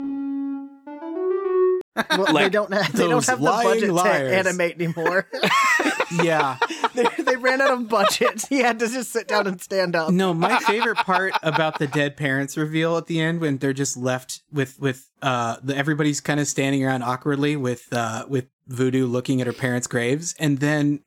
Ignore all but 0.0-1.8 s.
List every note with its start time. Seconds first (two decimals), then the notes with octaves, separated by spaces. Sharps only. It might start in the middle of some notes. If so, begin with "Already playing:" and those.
Already playing: C#4
0.87 D4
1.01 E4
1.15 F#4
1.30 G4
1.44 F#4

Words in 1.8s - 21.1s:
Well, they don't have, they don't have the budget liars. to animate anymore. yeah. they, they ran out of budget. He had to just sit down and stand up. No, my favorite part about the dead parents reveal at the end when they're just left with with uh the, everybody's kind of standing around awkwardly with uh with Voodoo looking at her parents' graves, and then